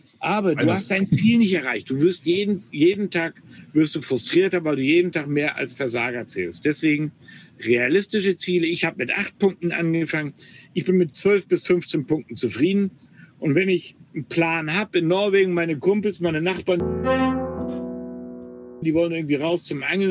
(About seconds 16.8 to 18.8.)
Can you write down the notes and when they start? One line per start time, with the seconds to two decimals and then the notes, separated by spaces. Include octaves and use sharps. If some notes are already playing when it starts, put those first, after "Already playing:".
Already playing: E2 B2 F#3 A3
17.06 C4
17.57 F#3 B3 E4